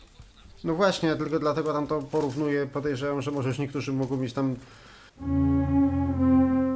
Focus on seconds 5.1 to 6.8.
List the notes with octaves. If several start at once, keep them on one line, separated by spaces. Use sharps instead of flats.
E2 C#3 C#4
F2 C3
C4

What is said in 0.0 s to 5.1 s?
No właśnie, tylko dlatego tam to porównuję. Podejrzewam, że może już niektórzy mogą mieć tam.